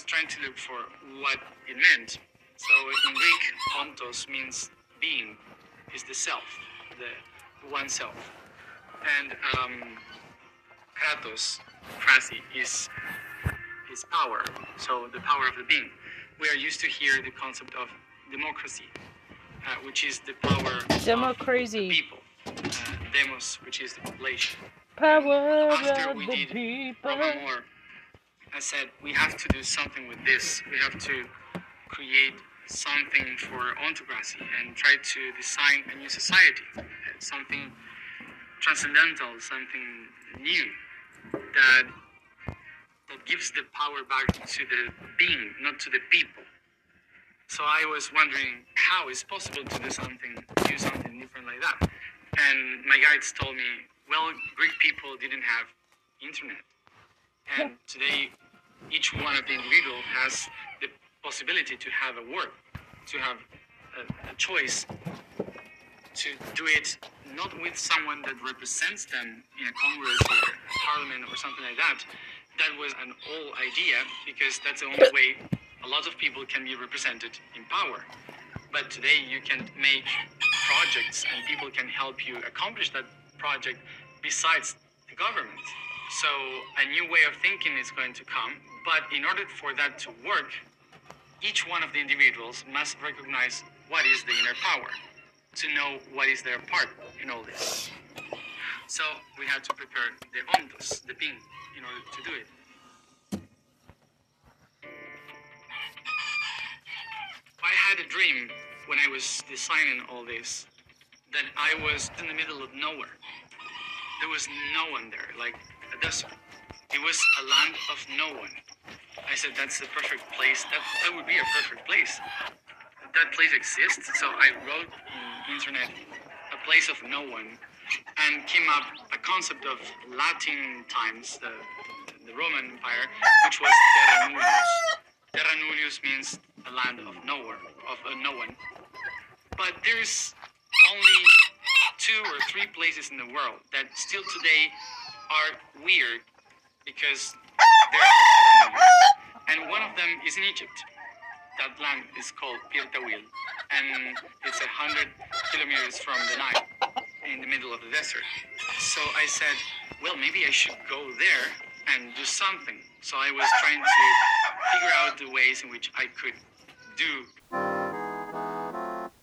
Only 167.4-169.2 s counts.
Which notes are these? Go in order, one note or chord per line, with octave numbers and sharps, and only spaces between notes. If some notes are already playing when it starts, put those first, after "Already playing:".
G2 D#3 G3 C4 F4
E3 G#3 B3 D#4 G#4
E3 G#3 B3 D#4 G#4
F#3 A3 C4 F4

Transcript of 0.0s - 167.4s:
trying to look for what it meant. So in Greek, ontos means being, is the self, the one self. And um, kratos, krasi, is, is power, so the power of the being. We are used to hear the concept of democracy, uh, which is the power Democracy. of the people. Uh, demos, which is the population. Power After of we the did people. More, I said we have to do something with this. We have to create something for ontocracy and try to design a new society, something transcendental, something new that that gives the power back to the being, not to the people. So I was wondering how it's possible to do something, do something different like that. And my guides told me, well, Greek people didn't have internet, and today each one of the individual has the possibility to have a work, to have a, a choice to do it not with someone that represents them in a congress or parliament or something like that. That was an old idea because that's the only way a lot of people can be represented in power. But today you can make projects and people can help you accomplish that project besides the government. So a new way of thinking is going to come. But in order for that to work, each one of the individuals must recognize what is the inner power to know what is their part in all this. So we had to prepare the ontos, the being, in order to do it. I had a dream when I was designing all this that I was in the middle of nowhere. There was no one there, like a desert. It was a land of no one. I said that's the perfect place. That that would be a perfect place. That place exists. So I wrote in internet a place of no one, and came up a concept of Latin times, the the Roman Empire, which was Terra Nullius. Terra Nullius means a land of nowhere, of uh, no one. But there's only two or three places in the world that still today are weird because And one of them is in Egypt. That land is called Bir Tawil, and it's a hundred kilometers from the Nile, in the middle of the desert. So I said, well, maybe I should go there and do something. So I was trying to figure out the ways in which I could do